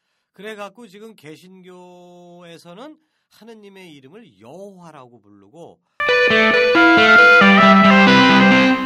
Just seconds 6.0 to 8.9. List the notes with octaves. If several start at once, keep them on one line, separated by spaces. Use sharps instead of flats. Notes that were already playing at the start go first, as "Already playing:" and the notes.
Already playing: D5
B4
A3
B4
E4 F5
A3
F5
B4
G3 D5
G3 E5
E5
G3
C5
C4 B4
G3
C5
C4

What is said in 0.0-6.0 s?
그래갖고 지금 개신교에서는 하느님의 이름을 여호와라고 부르고